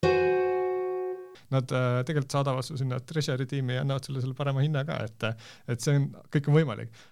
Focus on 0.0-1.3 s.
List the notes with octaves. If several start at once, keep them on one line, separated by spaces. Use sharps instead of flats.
F#4 C5 F#5 G#5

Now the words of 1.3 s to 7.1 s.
nad äh, tegelikult saadavad su sinna treasury tiimi ja annavad sulle selle parema hinna ka, et et see on, kõik on võimalik.